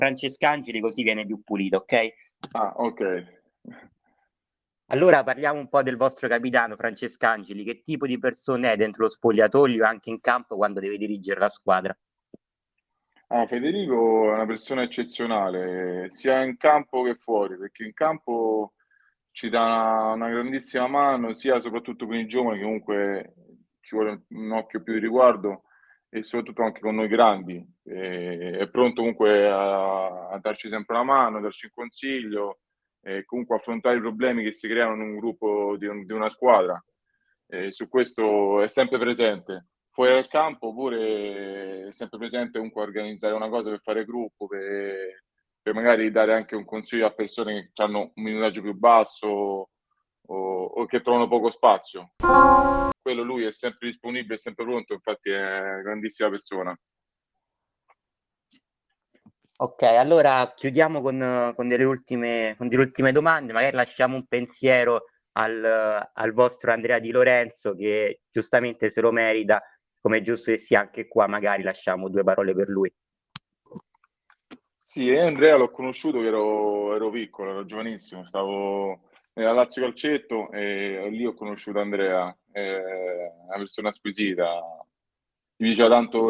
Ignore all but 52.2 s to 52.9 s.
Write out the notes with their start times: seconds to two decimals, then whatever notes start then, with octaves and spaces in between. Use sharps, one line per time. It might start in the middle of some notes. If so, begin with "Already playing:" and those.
52.23 F4
52.28 C4
52.34 C#4